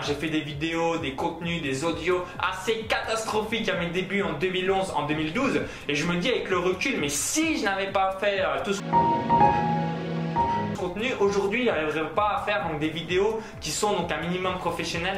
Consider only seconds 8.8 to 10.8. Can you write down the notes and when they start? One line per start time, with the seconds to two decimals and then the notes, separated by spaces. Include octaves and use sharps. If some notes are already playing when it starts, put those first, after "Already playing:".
Already playing: E3 A#3 C#4 F#4
8.93 A#5
9.30 A#5
9.40 G#5
10.36 G#2 E3 G#3 C#4 A#5